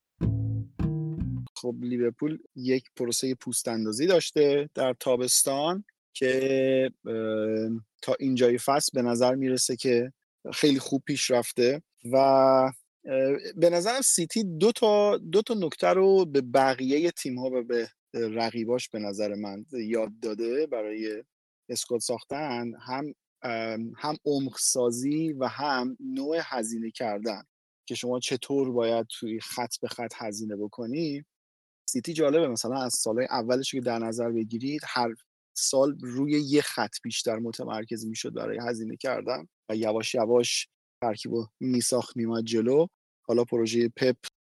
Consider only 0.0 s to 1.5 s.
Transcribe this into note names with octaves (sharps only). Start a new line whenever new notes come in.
A1 D2
D#3 E4
B1 C4